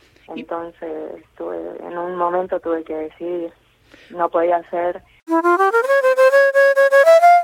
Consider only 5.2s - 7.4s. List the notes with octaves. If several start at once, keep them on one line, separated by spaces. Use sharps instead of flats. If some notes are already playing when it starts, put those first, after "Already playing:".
E4
F4
G4
A#4
C5
C#5
C5
C5
C#5
C#5
C#5
C#5
E5
F5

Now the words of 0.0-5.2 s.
Entonces, tuve, en un momento tuve que decidir. No podía hacer